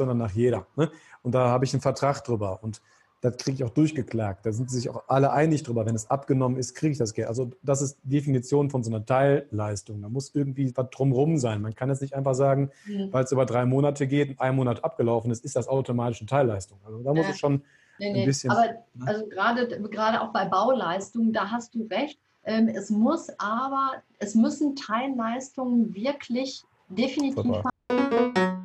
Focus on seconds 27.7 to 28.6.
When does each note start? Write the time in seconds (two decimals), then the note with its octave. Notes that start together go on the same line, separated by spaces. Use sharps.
27.90 B3
27.98 C#4
28.11 A#3
28.17 B3
28.36 F#3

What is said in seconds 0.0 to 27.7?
sondern nach jeder. Ne? Und da habe ich einen Vertrag drüber und das kriege ich auch durchgeklagt. Da sind sich auch alle einig drüber. Wenn es abgenommen ist, kriege ich das Geld. Also das ist Definition von so einer Teilleistung. Da muss irgendwie was drumrum sein. Man kann jetzt nicht einfach sagen, mhm. weil es über drei Monate geht, ein Monat abgelaufen ist, ist das automatisch eine Teilleistung. Also da muss ja. es schon Nee, nee. Bisschen, Aber ne? also gerade, gerade auch bei Bauleistungen, da hast du recht. Ähm, es muss aber, es müssen Teilleistungen wirklich definitiv Verbracht.